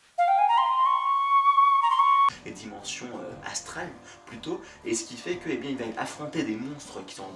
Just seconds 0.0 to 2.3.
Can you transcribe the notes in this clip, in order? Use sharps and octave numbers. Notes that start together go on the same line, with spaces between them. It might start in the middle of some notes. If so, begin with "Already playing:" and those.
F5
G5
G#5
A#5
C6
C#6
A#5
C6
C#6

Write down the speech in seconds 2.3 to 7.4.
les dimensions astrales plutôt, et ce qui fait que, eh bien, il va affronter des monstres qui sont